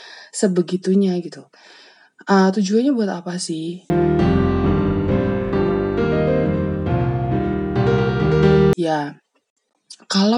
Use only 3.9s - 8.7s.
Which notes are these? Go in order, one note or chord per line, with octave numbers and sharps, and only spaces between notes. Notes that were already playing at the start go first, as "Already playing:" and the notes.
Already playing: D#2 D#3 F3 G3 F4
F1 F2 C3 G3 G4
G1 G2 D#3 G3
A#1 A#2 G3 C4 C5
G1 G2 F3 G3 G4
D#2 D#3 G3 A#3 A#4
D#4 D#5
C4 C5
F2 D#3 G3
C2 A#2 F3 F4
D#2 D#3 G3
C2 A#2 G3 G4
A#4
G4
A#4
D#2 D#3 G3 G4
A#4
G3 G4